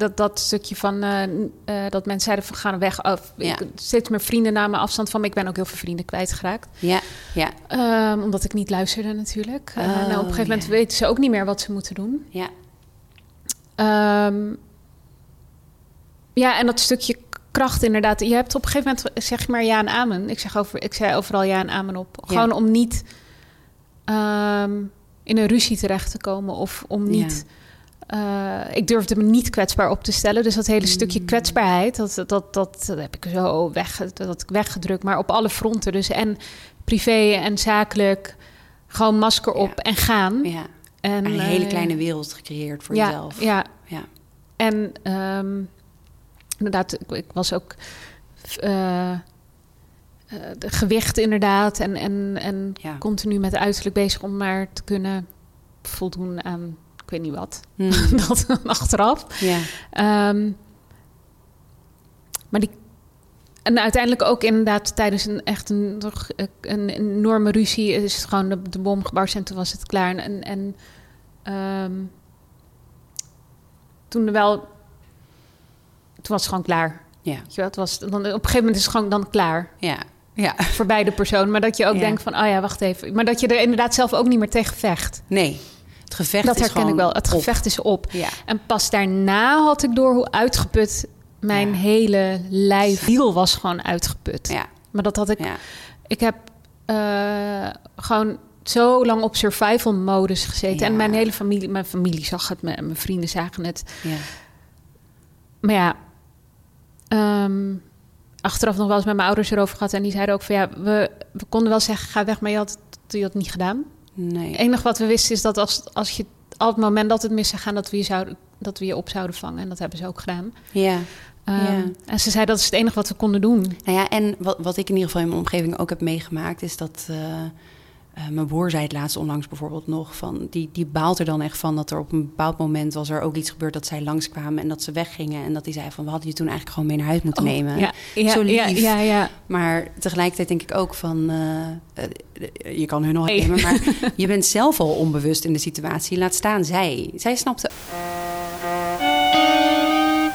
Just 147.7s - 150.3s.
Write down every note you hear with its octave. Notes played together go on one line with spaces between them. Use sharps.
F3
F3
D4 F#5
D4 D#4
G5